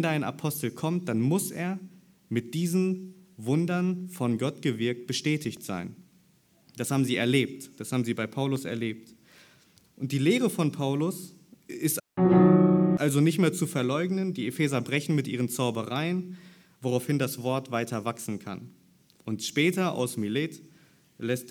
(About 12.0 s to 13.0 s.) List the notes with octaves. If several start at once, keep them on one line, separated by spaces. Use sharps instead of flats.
F#3
F3
D#3 F#3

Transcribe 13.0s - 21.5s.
also nicht mehr zu verleugnen. Die Epheser brechen mit ihren Zaubereien, woraufhin das Wort weiter wachsen kann. Und später aus Milet lässt